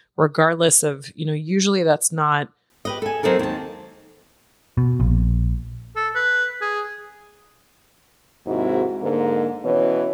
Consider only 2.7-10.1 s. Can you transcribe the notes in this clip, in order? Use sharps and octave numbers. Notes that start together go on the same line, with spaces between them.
G4 B4 D#5
A4 G#5
F#3 C4 D#4 A4 A#4
D#2 A5
B2
A#1
A4
B4
G#4
D#2 G#2 C3 G#3 E4 F#4
G#2 D3 A#3
B2 E3 C#4 C#5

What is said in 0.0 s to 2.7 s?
regardless of, you know, usually that's not